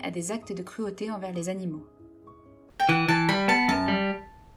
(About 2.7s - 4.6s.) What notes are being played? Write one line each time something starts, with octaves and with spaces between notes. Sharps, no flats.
G5
E3 F#5
E3 A5
G3 B5
B3 A5
F#2 A5
G3